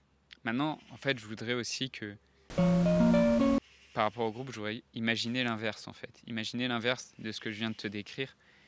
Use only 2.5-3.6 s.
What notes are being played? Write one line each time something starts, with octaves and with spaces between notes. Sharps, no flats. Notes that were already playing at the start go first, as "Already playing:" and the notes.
F3 C#5
D#5
A#3
D5
C#4 C#5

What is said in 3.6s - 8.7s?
par rapport au groupe, je voudrais imaginer l'inverse en fait, imaginer l'inverse de ce que je viens de te décrire